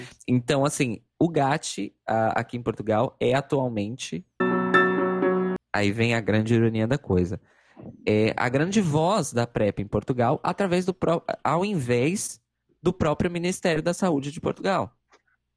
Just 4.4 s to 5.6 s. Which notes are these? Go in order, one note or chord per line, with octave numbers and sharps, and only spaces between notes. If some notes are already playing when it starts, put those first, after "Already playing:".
Already playing: B2 F#3 E6 A6
F#3
F#3 E6 A6
F#3
F#3